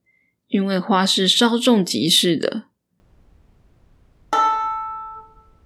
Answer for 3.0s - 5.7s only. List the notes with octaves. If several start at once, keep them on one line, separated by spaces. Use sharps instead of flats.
A4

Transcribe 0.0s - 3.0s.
因为花是稍纵即逝的。”